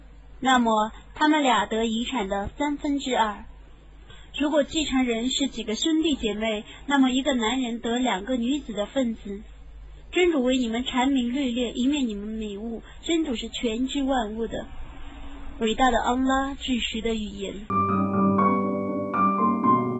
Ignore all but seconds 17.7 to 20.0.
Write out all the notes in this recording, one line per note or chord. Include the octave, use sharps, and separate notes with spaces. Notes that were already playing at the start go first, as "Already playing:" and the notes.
Already playing: G2 G3 D6
G3 D#6
G3 D6
B3 C#6
D4
D4
G3 D6
A#3 C6
B2 C6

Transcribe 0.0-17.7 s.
那么他们俩得遗产的三分之二；如果继承人是几个兄弟姐妹，那么一个男人得两个女子的份子。真主为你们阐明律列，以免你们迷雾。真主是全知万物的，伟大的安拉，至实的语言。